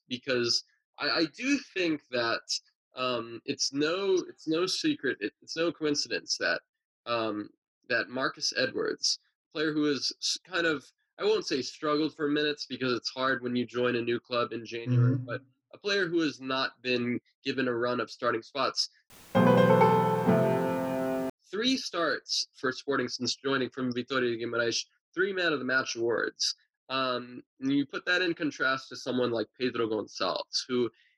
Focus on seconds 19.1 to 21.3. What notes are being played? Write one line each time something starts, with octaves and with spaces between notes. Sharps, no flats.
E2 B2 F#3 A3 C5
B4
C5
A4
A4
C3 F3 A3 C4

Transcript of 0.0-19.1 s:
Because I, I do think that um, it's no it's no secret, it, it's no coincidence that um, that Marcus Edwards, player who has kind of I won't say struggled for minutes because it's hard when you join a new club in January, mm-hmm. but a player who has not been given a run of starting spots.